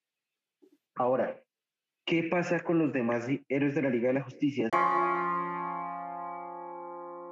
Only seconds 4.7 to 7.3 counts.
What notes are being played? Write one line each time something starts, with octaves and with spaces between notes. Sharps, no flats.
F3 C#4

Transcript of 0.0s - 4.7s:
Ahora, ¿qué pasa con los demás héroes de la Liga de la Justicia?